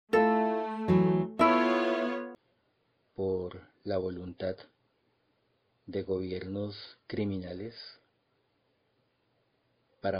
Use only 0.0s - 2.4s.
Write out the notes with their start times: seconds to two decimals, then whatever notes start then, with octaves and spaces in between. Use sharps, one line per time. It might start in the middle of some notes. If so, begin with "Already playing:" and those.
0.13 A3 E4 F4 A4 E5
0.88 D2 E3 F#3
1.39 B3 E4 F4 A4 C#5 E5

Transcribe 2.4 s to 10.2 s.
por la voluntad de gobiernos criminales para